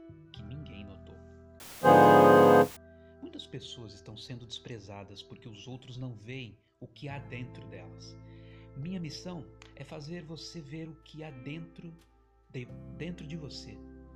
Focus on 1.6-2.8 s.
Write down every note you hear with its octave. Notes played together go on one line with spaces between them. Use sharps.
G#2 D3 F3 B3 G#4 C5